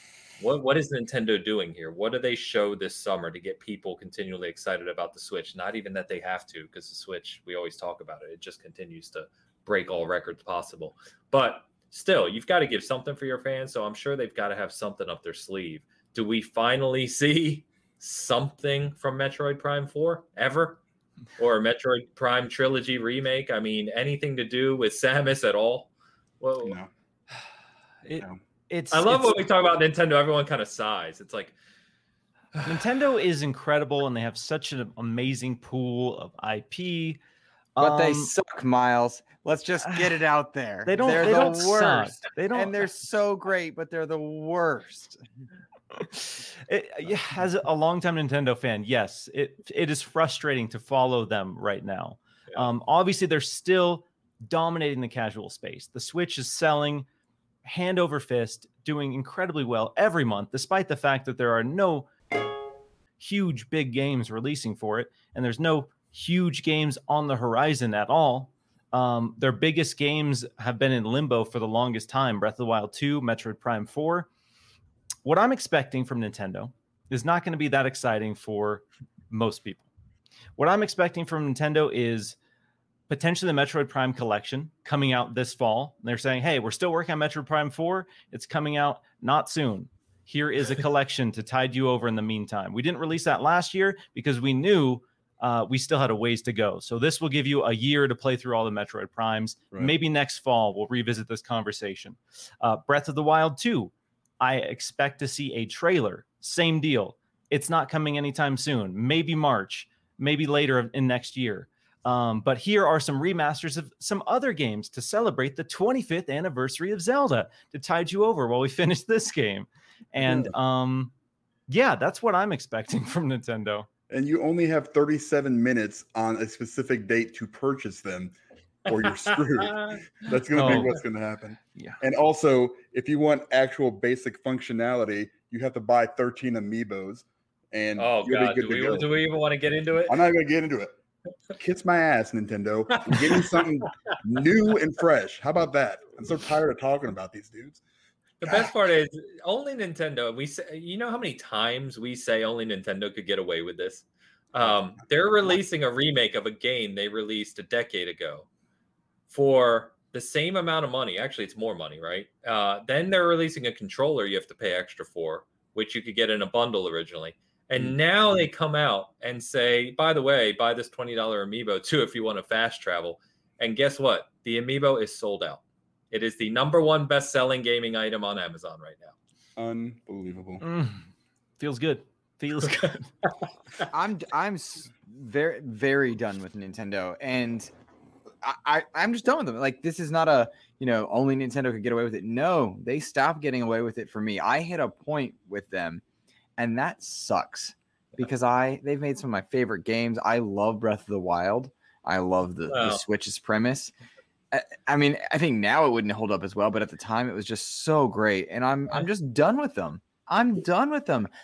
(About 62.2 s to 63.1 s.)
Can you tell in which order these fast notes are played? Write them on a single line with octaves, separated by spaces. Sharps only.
F5 G#4 C#5